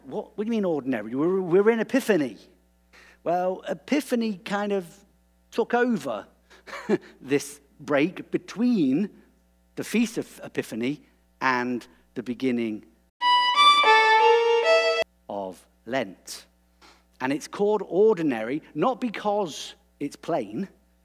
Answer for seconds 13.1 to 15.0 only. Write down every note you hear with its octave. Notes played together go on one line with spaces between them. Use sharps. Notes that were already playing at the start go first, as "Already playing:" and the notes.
B5
D6
A4
A#4
E5